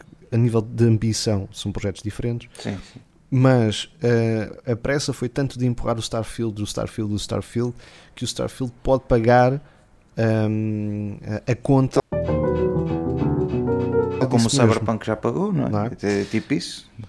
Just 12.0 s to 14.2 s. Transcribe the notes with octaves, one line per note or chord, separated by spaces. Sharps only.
E1 D5
D#2 C5
F#3 B4
F#3
E3
E2
C3
D2
F#3
B2
F#2 A#4
F#2
A#4
A4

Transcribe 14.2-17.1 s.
Tal como o Cyberpunk mesmo. já pagou, não é? Não é? é tipo isso.